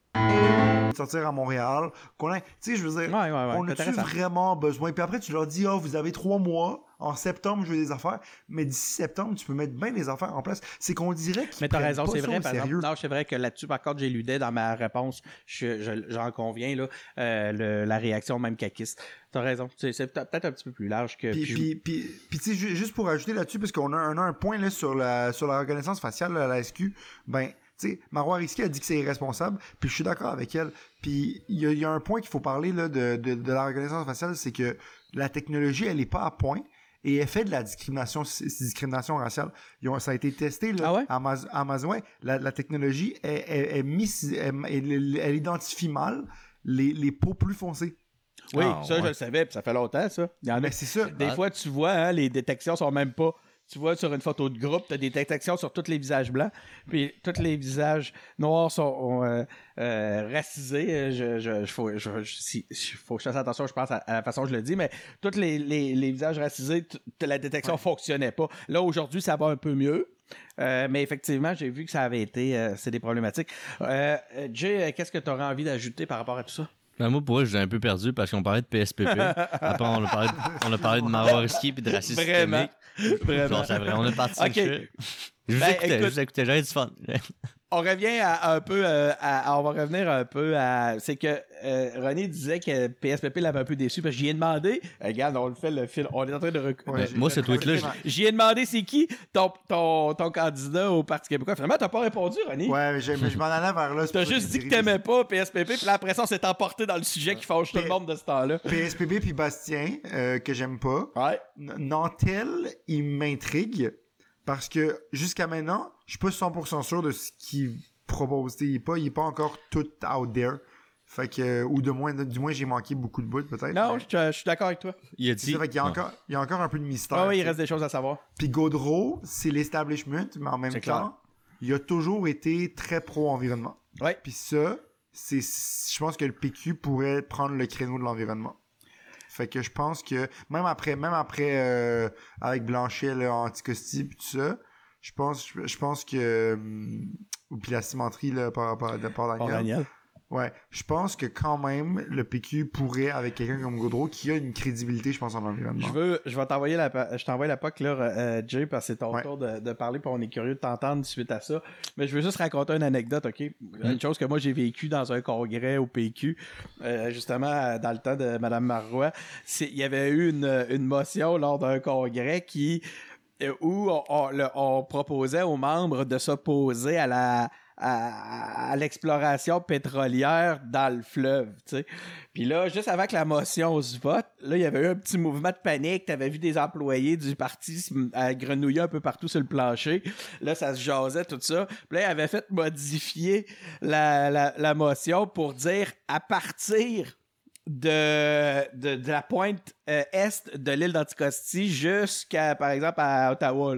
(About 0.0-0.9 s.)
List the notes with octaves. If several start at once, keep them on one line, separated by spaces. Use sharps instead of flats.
A2
G#3
A2
A3
A2 C4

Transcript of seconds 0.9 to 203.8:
de sortir à Montréal, qu'on aille, tu sais, je veux dire, Ouais, ouais, ouais, on a-tu vraiment besoin? Puis après, tu leur dis, oh, vous avez trois mois, en septembre, je veux des affaires, mais d'ici septembre, tu peux mettre bien des affaires en place. C'est qu'on dirait qu'ils Mais t'as raison, c'est vrai, par exemple. Non, c'est vrai que là-dessus, par contre, j'éludais dans ma réponse, je- je- j'en conviens, là, euh, le- la réaction même caquiste. T'as raison. C'est c'est peut- peut-être un petit peu plus large que. Puis, puis- puis, tu sais, ju- juste pour ajouter là-dessus, parce qu'on a, un- un point là sur la sur la reconnaissance faciale à la SQ, ben, tu sais, Marois Risky a dit que c'est irresponsable, puis je suis d'accord avec elle. Puis il y y a un point qu'il faut parler là de, de, de la reconnaissance faciale, c'est que la technologie, elle est pas à point. Et elle fait de la discrimination, discrimination raciale. Ils ont- ça a été testé là. Ah ouais? Amaz- Amazon, la, la technologie, elle, elle, elle, mise- elle, elle- elle identifie mal les, les peaux plus foncées. oui, Ah, ça, je le savais, puis ça fait longtemps, ça. Il y en a Mais c'est ça. Des fois, tu vois, hein, les détections sont même pas. Tu vois, sur une photo de groupe, tu as des détections sur tous les visages blancs, puis tous les visages noirs sont euh, euh, racisés. Je, je, je, faut, je, si- faut que je fasse attention, je pense, à, à la façon dont je le dis, mais tous les, les, les visages racisés, la détection fonctionnait pas. Là, aujourd'hui, ça va un peu mieux. Euh, mais effectivement, j'ai vu que ça avait été, euh, c'est des problématiques. Euh, euh, Jay, euh, qu'est-ce que tu aurais envie d'ajouter par rapport à tout ça? Ben, moi, pour eux, j'ai un peu perdu parce qu'on parlait de PSPP. Après, on a parlé de, on a parlé de Maroiski puis de racisme Vraiment. Vraiment. Genre, c'est vrai, on est parti Ok. Je vous Ben, écoutais, écoute- je vous écoutais, j'avais du fun. on revient à, à un peu euh, à, à- on va revenir un peu à c'est que euh, René disait que PSPP l'avait un peu déçu parce que j'y ai demandé euh, regarde on le fait le film on est en train de rec- Ouais, Ben, moi, ce tweet-là, je- j'y ai demandé c'est qui ton, ton, ton candidat au Parti québécois? Finalement t'as pas répondu René. Ouais, mais, j'ai- mais je m'en allais vers là. t'as juste dit que t'aimais pas PSPP puis là après ça on s'est emporté dans le sujet qui fâche tout le monde de ce temps-là. PSPB puis Bastien, euh, que j'aime pas. ouais. Nantel, il m'intrigue parce que jusqu'à maintenant, je suis pas 100% sûr de ce qu'il propose. T'sais, Il est pas, il est pas encore tout out there. Fait que, ou de moins, du moins, j'ai manqué beaucoup de bouts, peut-être. non mais- je je suis d'accord avec toi Il a dit. ça, fait qu'il y a Non. encore, il y a encore un peu de mystère. ouais, ouais, il reste des choses à savoir Puis Gaudreau, c'est l'establishment, mais en même temps, clair. il a toujours été très pro-environnement. ouais Puis ça, c'est, je pense que le PQ pourrait prendre le créneau de l'environnement. Fait que je pense que même après, même après euh, avec Blanchet là, Anticosti puis tout ça, je pense, je pense que hum, ou puis la cimenterie là par par de Port Bon, Daniel. Ouais, je pense que quand même le PQ pourrait avec quelqu'un comme Gaudreau qui a une crédibilité, je pense en environnement. Je veux, je vais t'envoyer la, je t'envoie la POC, là, euh, Jay, parce que c'est ton Ouais. tour de, de parler, puis on est curieux de t'entendre suite à ça. Mais je veux juste raconter une anecdote, OK? Une chose que moi, j'ai vécu dans un congrès au PQ, euh, justement, dans le temps de Madame Marois. C'est, il y avait eu une, une motion lors d'un congrès qui, euh, où on, on- le- on proposait aux membres de s'opposer à la, à, à l'exploration pétrolière dans le fleuve, tu sais. Puis là, juste avant que la motion se vote, là, il y avait eu un petit mouvement de panique. T'avais vu des employés du parti à grenouiller un peu partout sur le plancher. Là, ça se jasait, tout ça. Puis là, il avait fait modifier la, la, la motion pour dire à partir de, de, de la pointe euh, est de l'île d'Anticosti jusqu'à, par exemple, à Ottawa,